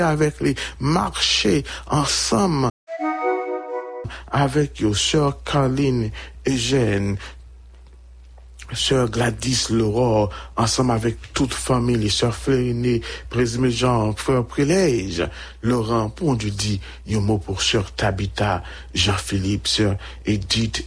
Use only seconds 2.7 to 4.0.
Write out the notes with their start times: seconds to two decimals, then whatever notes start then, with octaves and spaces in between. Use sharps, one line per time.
2.89 E5
2.99 D#4 F#5
3.22 F#4 B4
3.45 D#4
3.69 F#4 B4